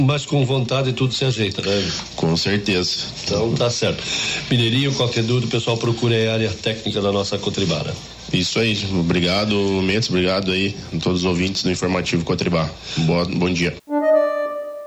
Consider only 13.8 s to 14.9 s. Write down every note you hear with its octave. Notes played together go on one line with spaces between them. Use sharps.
D4
D#5
D5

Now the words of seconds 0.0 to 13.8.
Mas com vontade tudo se ajeita, né? Com certeza. Então tá certo. Mineirinho, qualquer dúvida, o pessoal procura a área técnica da nossa Cotribara. Isso aí, obrigado Mendes, obrigado aí a todos os ouvintes do Informativo Cotribá. Boa, bom dia.